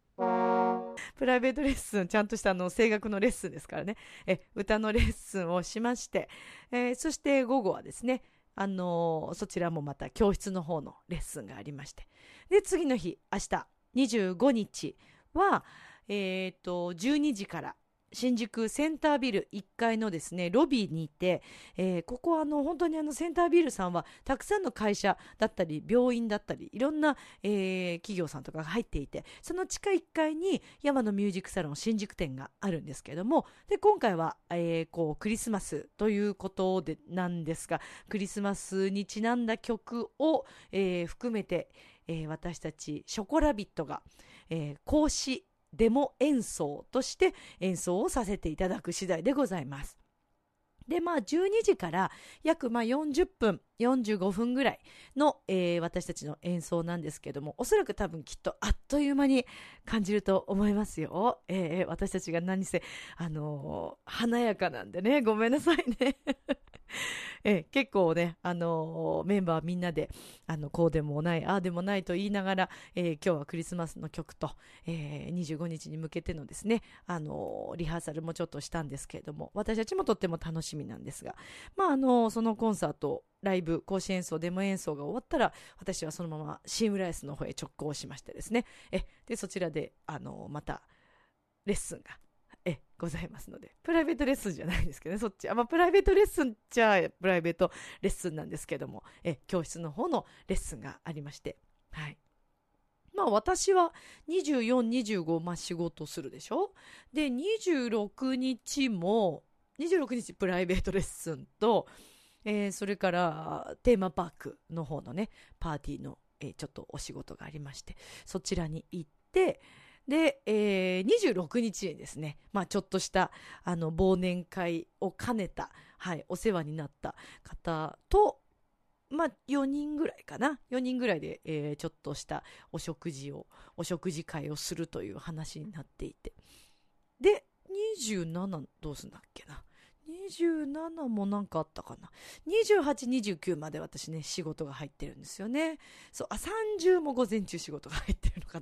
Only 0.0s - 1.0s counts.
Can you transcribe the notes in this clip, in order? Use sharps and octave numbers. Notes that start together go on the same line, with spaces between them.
F#3 A#3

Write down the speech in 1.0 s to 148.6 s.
プライベートレッスン、ちゃんとしたあの、声楽のレッスンですからね。え、歌のレッスンをしまして、えーそして午後はですね、あのーそちらもまた教室の方のレッスンがありまして。で、次の日、明日、25日 は、えっ、と、12時から、新宿センタービル1階のですね、ロビーにいて、えーここはあの、本当にあの、センタービルさんは、たくさんの会社だったり、病院だったり、いろんな、えー企業さんとかが入っていて、その地下1階に、山のミュージックサロン新宿店があるんですけれども、で、今回は、えーこう、クリスマスということで、なんですが、クリスマスにちなんだ曲を、えー含めて、えー私たち、ショコラビットが、えー講師デモ演奏として演奏をさせていただく次第でございます。で、まあ、12時から 約まあ40分、45分ぐらい の、えー私たちの演奏なんですけども、おそらく多分きっとあっという間に感じると思いますよ。えー私たちが何せ、あのー華やかなんでね、ごめんなさいね。え結構ね、あのーメンバーみんなで、あの、こうでもない、ああでもないと言いながら、えー今日はクリスマスの曲と、えー25日に向けてのですね、あのリハーサルもちょっとしたんですけれども、私たちもとっても楽しみなんですが、まあ、あのそのコンサート、ライブ、講師演奏、デモ演奏が終わったら、私はそのままシームライスの方へ直行しましてですね、え、で、そちらで、あのまた、レッスンが、え、ございますので。プライベートレッスンじゃないんですけどね、そっち。あ、まあ、プライベートレッスンじゃ、プライベートレッスンなんですけども、え、教室の方のレッスンがありまして。はい。まあ私は24、25、まあ仕事するでしょ？で、26日も、26日プライベートレッスンと、えー、それからテーマパークの方のね、パーティーの、えー、ちょっとお仕事がありまして、そちらに行って、で、えー、26日にですね、まあちょっとした、あの、忘年会を兼ねた、はい、お世話になった方と、まあ、4人ぐらいかな。4人ぐらいで、えー、ちょっとしたお食事を、お食事会をするという話になっていて。で、27どうすんだっけな。27もなんかあったかな。28、29まで私ね、仕事が入ってるんですよね。そう、あ、30も午前中仕事が入ってるのか。